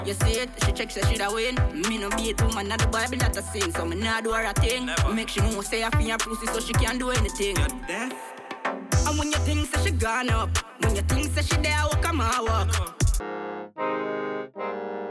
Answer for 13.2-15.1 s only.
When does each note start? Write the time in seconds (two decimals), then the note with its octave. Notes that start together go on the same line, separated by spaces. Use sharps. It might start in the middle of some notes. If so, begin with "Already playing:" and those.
Already playing: G#2 F3 A#3
13.77 C3 D#3 G#3 C4 D#4
14.57 G#2 G3 A#3 C4 D#4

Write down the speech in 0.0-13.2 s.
You see it? She check say she da win. Me no be a woman, not the Bible that I sing. So me nah do her a thing. Make she know say I feel her pussy so she can't do anything. You Deaf. And when you think say she gone up, when you think say she there, walk come on walk.